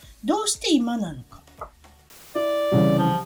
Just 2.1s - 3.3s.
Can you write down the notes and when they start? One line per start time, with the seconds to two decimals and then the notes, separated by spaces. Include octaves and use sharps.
2.35 E4 D5
2.72 C2 C#3 E3
2.98 F3